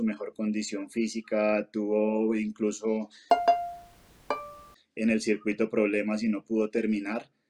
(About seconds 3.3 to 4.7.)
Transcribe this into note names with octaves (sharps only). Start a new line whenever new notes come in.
F5
F5
D5